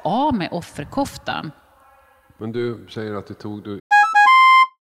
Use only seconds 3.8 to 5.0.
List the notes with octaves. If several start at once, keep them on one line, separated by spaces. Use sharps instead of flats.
G#5
E6
G#5
C6